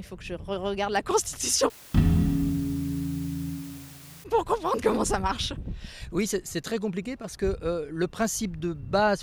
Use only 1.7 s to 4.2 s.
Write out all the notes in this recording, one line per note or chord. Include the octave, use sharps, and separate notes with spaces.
E2 C#3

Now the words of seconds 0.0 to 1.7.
faut que je regarde la Constitution